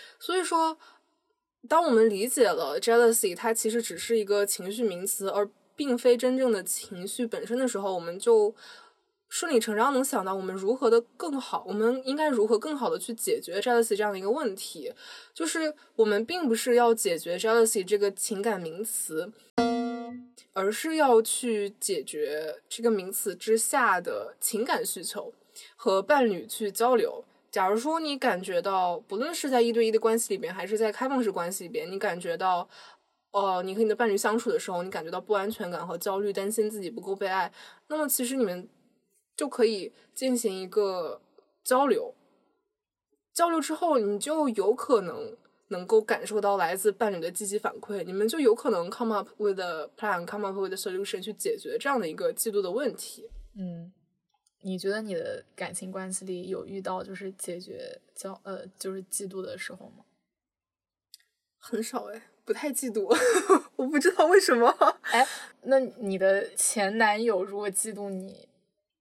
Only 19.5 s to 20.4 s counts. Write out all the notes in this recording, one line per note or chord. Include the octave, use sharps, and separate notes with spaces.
A#3 B3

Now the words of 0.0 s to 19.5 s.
所以说，当我们理解了 jealousy 它其实只是一个情绪名词，而并非真正的情绪本身的时候，我们就 顺理成章能想到我们如何的更好，我们应该如何更好的去解决 jealousy 这样的一个问题，就是我们并不是要解决 jealousy 这个情感名词。